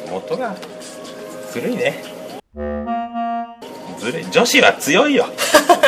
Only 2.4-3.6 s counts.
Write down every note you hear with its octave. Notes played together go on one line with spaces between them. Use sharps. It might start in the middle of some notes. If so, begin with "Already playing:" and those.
D2
A#3
A#3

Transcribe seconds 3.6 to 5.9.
ずるい。女子は強いよ。